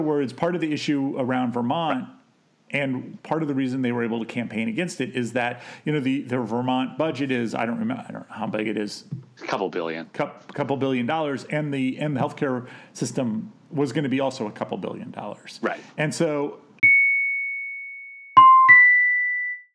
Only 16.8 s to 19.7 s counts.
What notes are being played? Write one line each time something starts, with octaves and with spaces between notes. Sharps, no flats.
C#7
C6
B6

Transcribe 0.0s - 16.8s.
words, part of the issue around Vermont and part of the reason they were able to campaign against it is that you know the, the Vermont budget is I don't remember I don't know how big it is. A couple billion. Couple, couple billion dollars and the and the healthcare system was going to be also a couple billion dollars. Right. And so